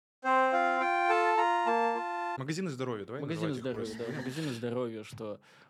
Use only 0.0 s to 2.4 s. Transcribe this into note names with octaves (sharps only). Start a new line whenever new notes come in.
C4 C5
F4 F5
F4 G5
A4 A5
F4 A#5
A#3 A5
F4